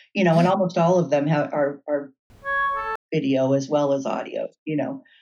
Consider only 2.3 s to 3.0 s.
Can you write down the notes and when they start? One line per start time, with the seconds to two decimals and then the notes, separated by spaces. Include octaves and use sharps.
2.44 C#5
2.76 A4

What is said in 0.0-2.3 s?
you know, and almost all of them have are, are